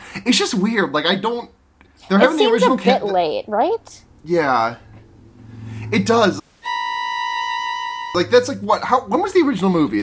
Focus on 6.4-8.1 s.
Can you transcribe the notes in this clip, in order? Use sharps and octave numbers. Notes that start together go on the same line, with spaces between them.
A#5 B5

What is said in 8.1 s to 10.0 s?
Like that's like what? How? When was the original movie?